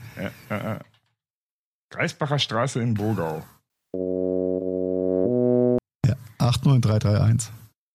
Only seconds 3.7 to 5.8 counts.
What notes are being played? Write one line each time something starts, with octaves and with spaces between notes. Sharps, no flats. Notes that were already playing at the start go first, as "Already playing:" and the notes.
F#2
F#2
B2